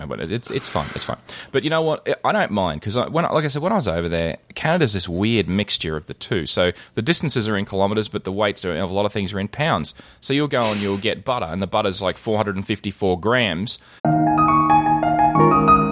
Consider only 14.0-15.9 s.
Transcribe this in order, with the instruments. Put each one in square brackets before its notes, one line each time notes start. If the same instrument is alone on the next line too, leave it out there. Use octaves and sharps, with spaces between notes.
[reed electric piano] D#3 A#3 D#4 [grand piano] F5
[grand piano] G#5
D#6
C#6
G#5
G#5
F5
G#5
[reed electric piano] D#3 G#3 C#4 F4 A#4 [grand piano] C#6
[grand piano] D#6
D#6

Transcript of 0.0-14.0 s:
but it's it's fun. It's fine. But you know what? I don't mind because when, I- like I said, when I was over there, Canada's this weird mixture of the two. So the distances are in kilometers, but the weights are of a lot of things are in pounds. So you'll go and you'll get butter, and the butter's like 454 grams.